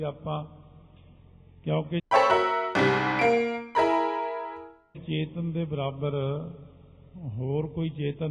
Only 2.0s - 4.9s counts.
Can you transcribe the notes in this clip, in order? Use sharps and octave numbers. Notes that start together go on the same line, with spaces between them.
A4 C5 C#5 E5 G5 B5
F#4 A#4 E5
C2 G#2 C3 G3
A#3 D7
E4 G#4 A#4 B5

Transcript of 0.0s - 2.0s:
ਆਪਾਂ? ਕਿਉਂਕਿ